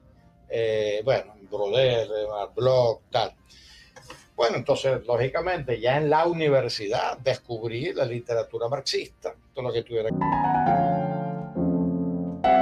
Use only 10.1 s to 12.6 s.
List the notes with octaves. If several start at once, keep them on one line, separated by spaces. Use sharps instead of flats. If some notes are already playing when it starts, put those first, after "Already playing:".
Already playing: F#2 D#3 F#3 B3
A5 B5
G#5 A#5
F#5 G#5
F#5 G#5
D3 F3 A3 C#4 F5 G5
F2 C#3 F3 A3 C4
G3 C4 E5 F#5